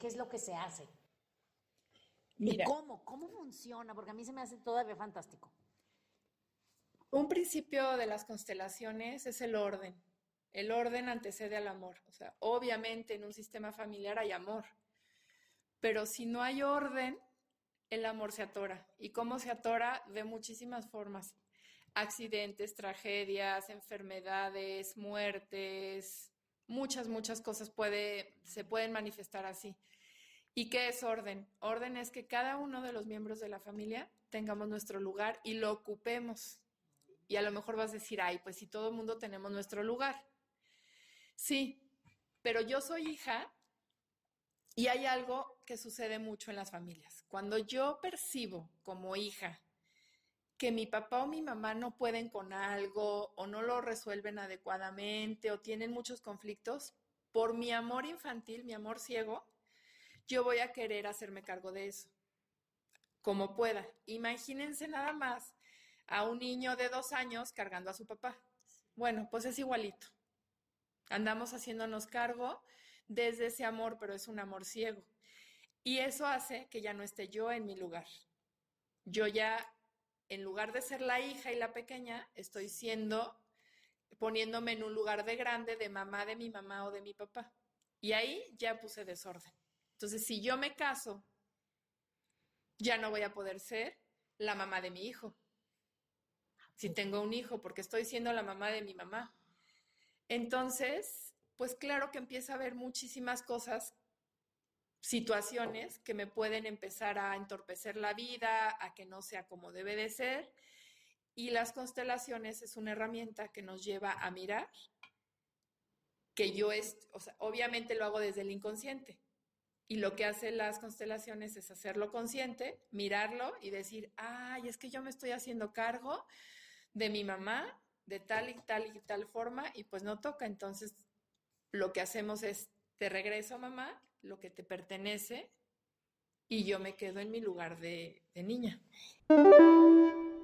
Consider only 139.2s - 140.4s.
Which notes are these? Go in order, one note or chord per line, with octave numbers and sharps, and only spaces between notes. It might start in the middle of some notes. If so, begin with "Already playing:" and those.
D#4
D4
G4
D5
E4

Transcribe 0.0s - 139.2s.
¿Qué es lo que se hace? Mira, ¿Y cómo? ¿Cómo funciona? Porque a mí se me hace todavía fantástico. Un principio de las constelaciones es el orden. El orden antecede al amor. O sea, obviamente en un sistema familiar hay amor pero si no hay orden, el amor se atora. ¿Y cómo se atora? De muchísimas formas. Accidentes, tragedias, enfermedades, muertes, muchas, muchas cosas puede, se pueden manifestar así. ¿Y qué es orden? Orden es que cada uno de los miembros de la familia tengamos nuestro lugar y lo ocupemos. Y a lo mejor vas a decir, ay, pues si todo el mundo tenemos nuestro lugar. Sí, pero yo soy hija y hay algo que sucede mucho en las familias. Cuando yo percibo como hija que mi papá o mi mamá no pueden con algo o no lo resuelven adecuadamente o tienen muchos conflictos, por mi amor infantil, mi amor ciego, yo voy a querer hacerme cargo de eso, como pueda. Imagínense nada más a un niño de dos años cargando a su papá. Bueno, pues es igualito. Andamos haciéndonos cargo desde ese amor, pero es un amor ciego. Y eso hace que ya no esté yo en mi lugar. Yo ya, en lugar de ser la hija y la pequeña, estoy siendo, poniéndome en un lugar de grande, de mamá de mi mamá o de mi papá. Y ahí ya puse desorden. Entonces, si yo me caso, ya no voy a poder ser la mamá de mi hijo. Si tengo un hijo, porque estoy siendo la mamá de mi mamá. Entonces, pues claro que empieza a haber muchísimas cosas, situaciones que me pueden empezar a entorpecer la vida, a que no sea como debe de ser. Y las constelaciones es una herramienta que nos lleva a mirar, que yo es, o sea, obviamente lo hago desde el inconsciente. Y lo que hacen las constelaciones es hacerlo consciente, mirarlo y decir, ay, es que yo me estoy haciendo cargo de mi mamá de tal y tal y tal forma y pues no toca. Entonces lo que hacemos es, te regreso mamá, lo que te pertenece, y yo me quedo en mi lugar de, niña.